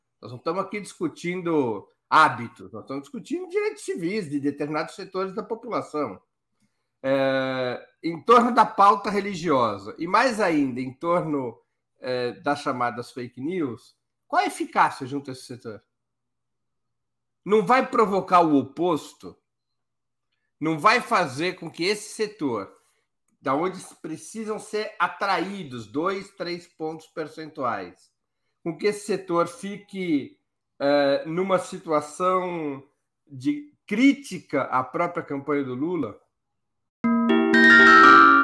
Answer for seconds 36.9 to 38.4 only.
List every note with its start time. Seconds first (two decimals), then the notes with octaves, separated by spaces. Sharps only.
37.04 A#3
37.29 E4 G4
37.53 A#3 G6 A#6
37.64 A#6
37.70 F6 A6
37.79 E4 G4
37.87 E6 G6
38.03 C#4 D6 F6